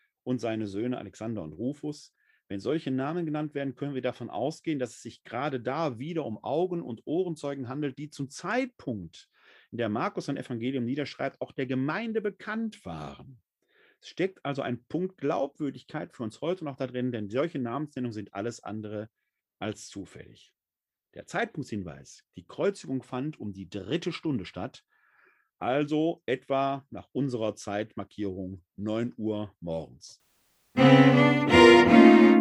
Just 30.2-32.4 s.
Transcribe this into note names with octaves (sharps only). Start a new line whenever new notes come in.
C#3 B3 C4
D4
E2 F4 A#4
A3 A#3 C#4 D#4 F4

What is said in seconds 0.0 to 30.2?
und seine Söhne Alexander und Rufus. Wenn solche Namen genannt werden, können wir davon ausgehen, dass es sich gerade da wieder um Augen- und Ohrenzeugen handelt, die zum Zeitpunkt, in der Markus sein Evangelium niederschreibt, auch der Gemeinde bekannt waren. Es steckt also ein Punkt Glaubwürdigkeit für uns heute noch da drin, denn solche Namensnennungen sind alles andere als zufällig. Der Zeitpunktshinweis, die Kreuzigung fand um die dritte Stunde statt, also etwa nach unserer Zeitmarkierung 9 Uhr morgens.